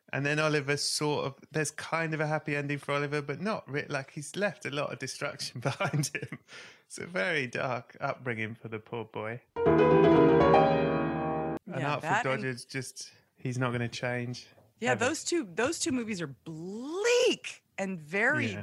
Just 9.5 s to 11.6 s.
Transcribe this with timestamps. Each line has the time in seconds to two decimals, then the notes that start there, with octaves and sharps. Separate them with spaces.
9.56 A#4
9.66 D#2 E4 G#4
9.78 G#4 B4
9.91 E3 G4
10.03 E4 G#4
10.11 A#4
10.15 C#3 E4 G#4
10.29 G4 A#4
10.40 D#2 A#4 C#5
10.54 D#5 G5